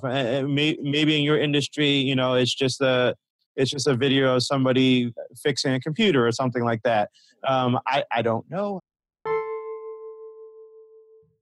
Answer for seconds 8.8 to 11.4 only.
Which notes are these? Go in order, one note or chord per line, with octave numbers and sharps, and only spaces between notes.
A4 C6